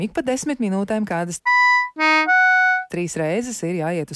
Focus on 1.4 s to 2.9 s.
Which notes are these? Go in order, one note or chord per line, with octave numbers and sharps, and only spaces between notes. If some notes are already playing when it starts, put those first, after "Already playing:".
B5
D#4
F#5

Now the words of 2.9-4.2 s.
trīs reizes ir jāiet